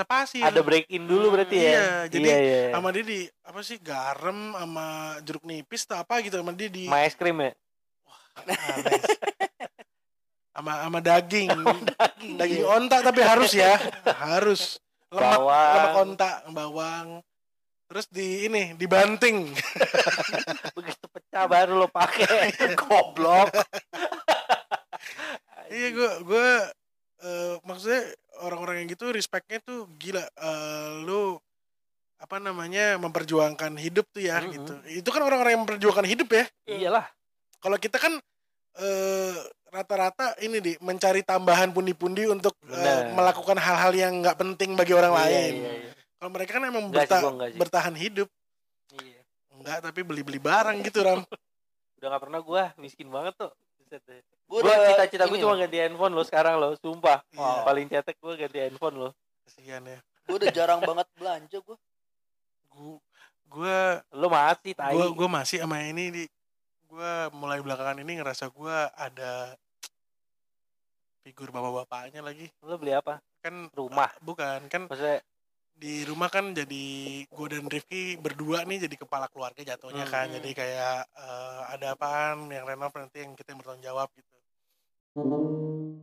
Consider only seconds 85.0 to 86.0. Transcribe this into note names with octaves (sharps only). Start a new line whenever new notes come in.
D3
C3
D3
D#3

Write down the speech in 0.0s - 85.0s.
pasir. Ada break in dulu berarti ya? Iya, jadi iya, iya. sama dia di apa sih garam sama jeruk nipis atau apa gitu sama dia di sama es krim ya? aneh. sama sama daging Daging, daging iya. onta tapi harus ya harus lemak Bawang. lemak onta bawang terus di ini dibanting Begitu pecah baru lo pakai. Goblok. iya gue gue eh, maksudnya orang-orang yang gitu respectnya tuh gila Eh, lu apa namanya memperjuangkan hidup tuh ya Mhm. gitu itu kan orang-orang yang memperjuangkan hidup ya Iyalah. kalau kita kan eh, rata-rata ini di mencari tambahan pundi-pundi untuk Benar. melakukan hal-hal yang nggak penting bagi orang Iya, lain Iya, iya. Kalau mereka kan emang Enggak berta- gua enggak sih. bertahan hidup Iya. enggak tapi beli-beli barang gitu ram Udah gak pernah gua miskin banget tuh. Buset deh. Gua Gua udah cita-cita gua ini cuma loh, ganti handphone lo sekarang lo, sumpah. Iya. Paling cetek gua ganti handphone lo. kasihan ya gua udah jarang banget belanja gua. gue gue Lo masih tai. gue gue masih sama ini di gue mulai belakangan ini ngerasa gue ada figur bapak-bapaknya lagi Lo beli apa? kan Rumah. bukan kan Maksudnya di rumah kan jadi gue dan Rifki berdua nih jadi kepala keluarga jatuhnya Hmm. kan jadi kayak eh, ada apaan yang renov nanti yang kita yang bertanggung jawab gitu